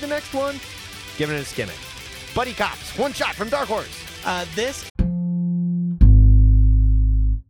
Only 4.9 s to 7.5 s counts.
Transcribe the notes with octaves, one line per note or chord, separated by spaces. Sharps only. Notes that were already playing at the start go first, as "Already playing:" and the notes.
F3
G#1